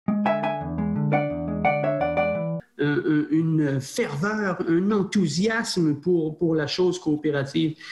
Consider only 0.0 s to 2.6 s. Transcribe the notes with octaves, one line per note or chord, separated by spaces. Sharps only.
G#3
D3 E5 G#5
D4 E5 G#5
E2
G#3
D3
D4 D5 F#5
E2
G#3
D3 D5 F#5
D4 C#5 E5
E2 D5 F#5
G#3 D5 F#5
E3